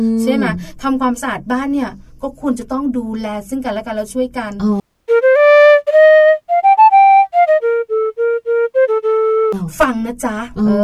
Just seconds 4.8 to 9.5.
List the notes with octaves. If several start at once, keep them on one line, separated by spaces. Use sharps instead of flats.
A#4
C5
D5
D5
D#5
F5
G5
A5
G5
F5
D#5
A#4
A4
A#4
A#4
C5
A4
A4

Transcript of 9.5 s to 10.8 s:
ฟังนะจ๊ะเอ